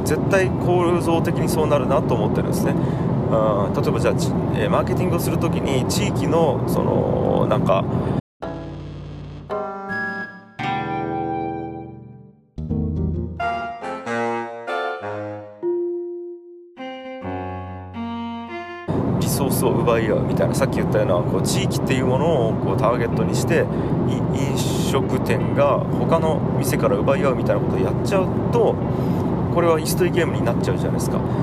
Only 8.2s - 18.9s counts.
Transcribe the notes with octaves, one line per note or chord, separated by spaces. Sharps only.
A#1 F#2 D3 E3 C#4
G3 G#3 B3
A2 F#3 G#6
E2 B2 D3 G3 A3 G5
D#2
G1 E2 A2 D#3 A3
A#1 F#3 G3
A#2 F3
D2 G2 A#2 A#3 F5
F2 G#3 A3 C4
A#2
C4 F4 F#4 A4 D5 F5
G#2
F4
C4
F#2
A#3
F4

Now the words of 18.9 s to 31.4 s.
リソースを奪い合うみたいなさっき言ったようなこう地域っていうものをこうターゲットにして飲食店が他の店から奪い合うみたいなことをやっちゃうとこれは椅子取りゲームになっちゃうじゃないですか。